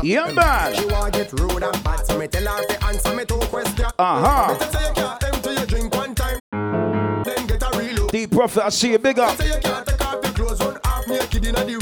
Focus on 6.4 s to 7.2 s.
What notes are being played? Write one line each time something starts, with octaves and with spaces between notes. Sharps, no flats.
G#2
F3 A3
G#2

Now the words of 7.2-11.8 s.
then get a reload. D Prophet, I see you big up.